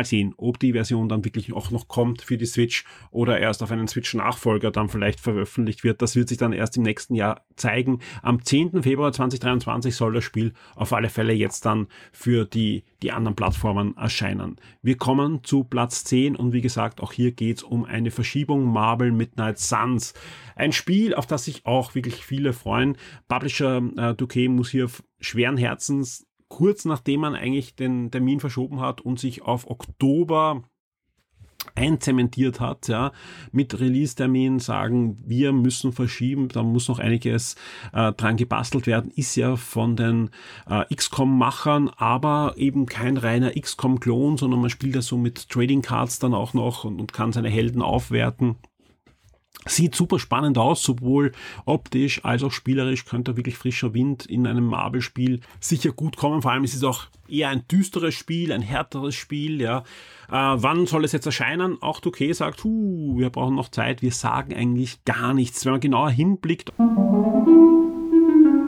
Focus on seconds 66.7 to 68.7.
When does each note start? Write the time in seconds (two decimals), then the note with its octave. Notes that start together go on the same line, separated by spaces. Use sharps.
66.79 A#3
66.97 G3
67.13 G#3
67.23 A3
67.34 C4
67.46 E4
68.12 E4
68.28 D#4
68.44 C#4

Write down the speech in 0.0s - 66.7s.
sehen, ob die Version dann wirklich auch noch kommt für die Switch oder erst auf einen Switch-Nachfolger dann vielleicht veröffentlicht wird. Das wird sich dann erst im nächsten Jahr zeigen. Am 10. Februar 2023 soll das Spiel auf alle Fälle jetzt dann für die, die anderen Plattformen erscheinen. Wir kommen zu Platz 10 und wie gesagt, auch hier geht's um eine Verschiebung Marvel Midnight Suns. Ein Spiel, auf das sich auch wirklich viele freuen. Publisher äh, Duque muss hier schweren Herzens kurz nachdem man eigentlich den Termin verschoben hat und sich auf Oktober einzementiert hat, ja, mit Release-Termin sagen, wir müssen verschieben, da muss noch einiges äh, dran gebastelt werden, ist ja von den äh, XCOM-Machern, aber eben kein reiner XCOM-Klon, sondern man spielt ja so mit Trading Cards dann auch noch und, und kann seine Helden aufwerten. Sieht super spannend aus, sowohl optisch als auch spielerisch könnte wirklich frischer Wind in einem Marvel-Spiel sicher gut kommen. Vor allem ist es auch eher ein düsteres Spiel, ein härteres Spiel, ja. Äh, wann soll es jetzt erscheinen? Auch Touquet sagt, hu, wir brauchen noch Zeit, wir sagen eigentlich gar nichts. Wenn man genauer hinblickt,